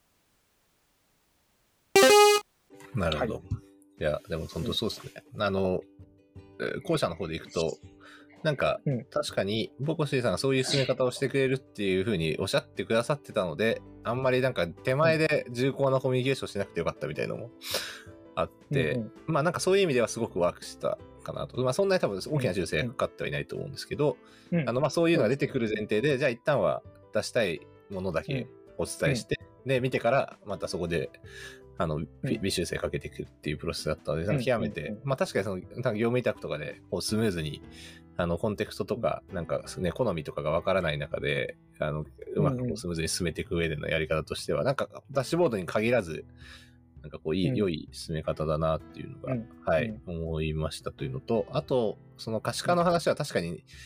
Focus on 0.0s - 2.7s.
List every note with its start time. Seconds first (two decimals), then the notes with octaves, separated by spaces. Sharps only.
1.96 G4
2.03 C4
2.10 G#4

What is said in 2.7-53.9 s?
なるほど。はい、いや、でも本当そうですね。うん、あの、校舎の方で行くと、なんか、うん、確かに、ボコシーさんがそういう進め方をしてくれるっていうふうにおっしゃってくださってたので、あんまりなんか手前で重厚なコミュニケーションしなくてよかったみたいなのもあって、うんうん、まあなんかそういう意味ではすごくワークしたかなと。まあそんなに多分大きな重性がかかってはいないと思うんですけど、うん、あのまあそういうのが出てくる前提で、じゃあ一旦は出したいものだけお伝えして、で、見てからまたそこであの、微修正かけていくっていうプロセスだったので、極めて、まあ確かにその、なんか業務委託とかで、こうスムーズに、あの、コンテクストとか、なんかね、好みとかがわからない中で、あの、うまくスムーズに進めていく上でのやり方としては、なんか、ダッシュボードに限らず、なんかこう、いい、良い進め方だなっていうのが、はい、思いましたというのと、あと、その可視化の話は確かに、